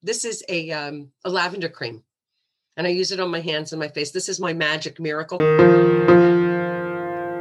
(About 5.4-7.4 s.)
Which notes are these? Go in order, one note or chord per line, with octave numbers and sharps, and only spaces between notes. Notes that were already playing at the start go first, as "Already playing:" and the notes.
Already playing: D#3
F3
F3